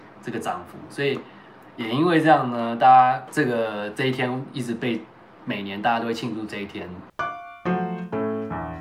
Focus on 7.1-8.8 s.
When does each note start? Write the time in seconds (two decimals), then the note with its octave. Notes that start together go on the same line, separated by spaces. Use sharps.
7.19 F5 C#6 D6 F#6
7.65 F3 F#3 A3 F#4 C5
8.12 A2 A3 C#4
8.50 A#1 E2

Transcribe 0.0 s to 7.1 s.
这个涨幅，所以也因为这样呢，大家这个这一天一直被。每年大家都会庆祝这一天，